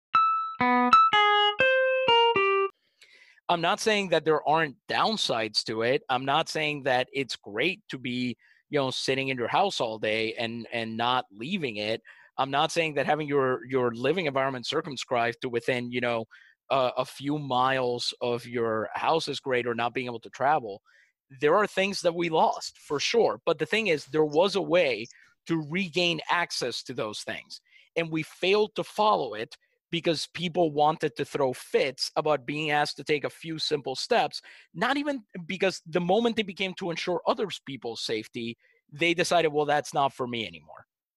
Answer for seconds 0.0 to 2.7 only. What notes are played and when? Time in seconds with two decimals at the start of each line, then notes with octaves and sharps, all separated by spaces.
0.15 E6
0.61 B3
0.93 E6
1.13 G#4
1.60 C5
2.08 A#4
2.36 G4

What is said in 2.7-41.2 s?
I'm not saying that there aren't downsides to it. I'm not saying that it's great to be, you know, sitting in your house all day and and not leaving it. I'm not saying that having your your living environment circumscribed to within, you know, uh, a few miles of your house is great or not being able to travel. There are things that we lost for sure, but the thing is there was a way to regain access to those things and we failed to follow it because people wanted to throw fits about being asked to take a few simple steps, not even because the moment they became to ensure other people's safety, they decided, well, that's not for me anymore.